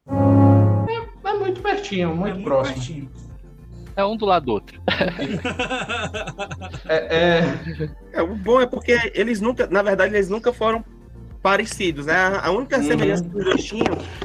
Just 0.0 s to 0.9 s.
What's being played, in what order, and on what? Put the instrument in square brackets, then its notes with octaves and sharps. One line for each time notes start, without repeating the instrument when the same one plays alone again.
[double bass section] G#1 F2 G#2 F3 C#4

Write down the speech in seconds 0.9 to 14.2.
É, é muito pertinho, muito, é muito próximo. Pertinho. É um do lado do outro. é, é... é, o bom é porque eles nunca, na verdade, eles nunca foram parecidos, né? A única uhum. semelhança que os dois tinham